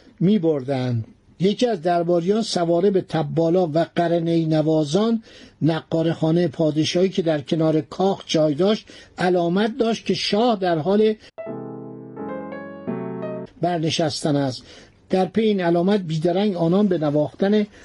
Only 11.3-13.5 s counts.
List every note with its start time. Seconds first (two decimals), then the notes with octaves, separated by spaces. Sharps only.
11.38 E5
11.46 C3 E3 G#3 A4
12.16 F#2 E3 G#3 C#4 A4
12.29 C5
12.41 C5
12.52 C#5
12.87 C3 F#3 A3
13.22 D#5